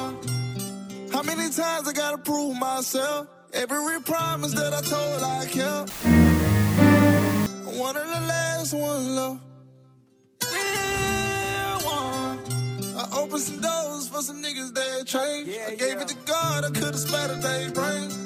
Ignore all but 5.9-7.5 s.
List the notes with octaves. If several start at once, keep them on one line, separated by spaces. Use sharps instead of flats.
E2 F3 F#3 A#3 D#4
G#2 D#3
G#2 F#3 G3 B3 C4 D4
D#3 F#3 G#3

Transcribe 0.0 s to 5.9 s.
How many times I gotta prove myself? Every promise that I told I kept.